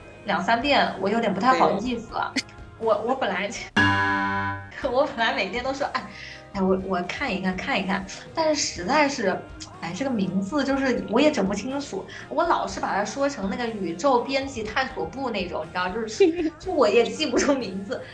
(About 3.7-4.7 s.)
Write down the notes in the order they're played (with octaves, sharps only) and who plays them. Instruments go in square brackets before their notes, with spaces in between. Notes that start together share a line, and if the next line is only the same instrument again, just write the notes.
[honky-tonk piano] G2 G#6 F7